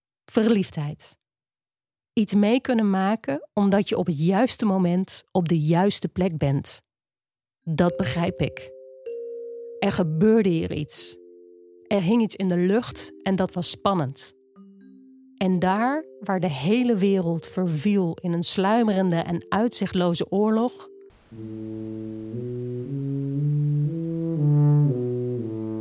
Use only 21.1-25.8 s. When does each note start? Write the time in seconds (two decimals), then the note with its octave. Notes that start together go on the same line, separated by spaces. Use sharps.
21.32 A2
22.33 B2
22.84 C#3
23.35 D3
23.86 E3
24.36 D3
24.87 B2
25.38 A2